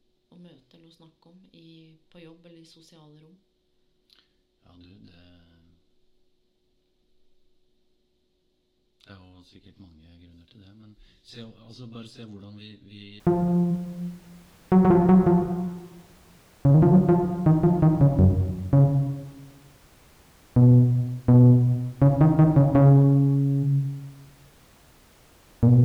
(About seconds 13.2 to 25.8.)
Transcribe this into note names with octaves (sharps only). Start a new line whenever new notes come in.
F3
F#3
F#3
F3
F#3
F3
C#3
D#3
F3
F#3
F3
D#3
F3
D#3
C#3
F#2
C#3
B2
B2
C#3
D#3
D#3
C#3
C#3
A#2
B2